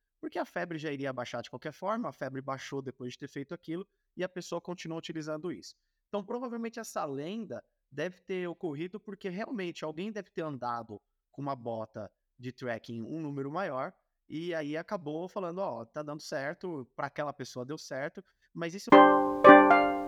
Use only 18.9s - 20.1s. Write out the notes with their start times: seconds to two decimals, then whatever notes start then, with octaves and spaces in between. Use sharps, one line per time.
18.92 D4 G4 C5 C6
19.44 D4 G4 C5 D5
19.71 F5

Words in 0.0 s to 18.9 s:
porque a febre já iria baixar de qualquer forma, a febre baixou depois de ter feito aquilo e a pessoa continua utilizando isso. Então, provavelmente essa lenda deve ter ocorrido porque realmente alguém deve ter andado com uma bota de tracking um número maior, e aí acabou falando, ó, tá dando certo, para aquela pessoa deu certo, mas isso